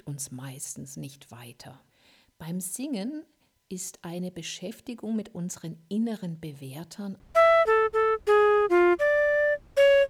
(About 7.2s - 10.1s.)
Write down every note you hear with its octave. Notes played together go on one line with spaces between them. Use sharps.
E5
A4
A4
G#4
F4
D5
C#5